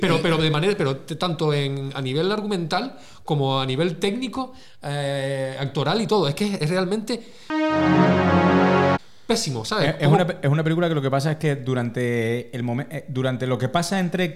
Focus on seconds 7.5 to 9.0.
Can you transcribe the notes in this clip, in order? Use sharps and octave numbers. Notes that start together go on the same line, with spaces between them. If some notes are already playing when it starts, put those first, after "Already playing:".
Already playing: D#4
F2 C#3 F#3
F#2 F3 C#4
F#2 C#3 F#3